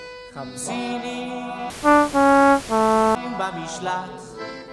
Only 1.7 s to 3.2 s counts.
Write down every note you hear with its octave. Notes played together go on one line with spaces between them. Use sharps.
D4
C#4
A3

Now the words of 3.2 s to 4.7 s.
במשלט